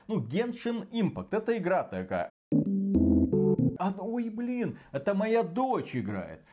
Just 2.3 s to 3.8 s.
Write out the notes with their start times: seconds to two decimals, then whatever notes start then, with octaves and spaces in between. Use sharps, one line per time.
2.52 D#3 A3 B3 C#4 D4
2.66 G3
2.95 E2 G#3 B3 C4 D#4 E4
3.33 D3 G3 F#4 A4
3.59 B2 D#3 A#3 C4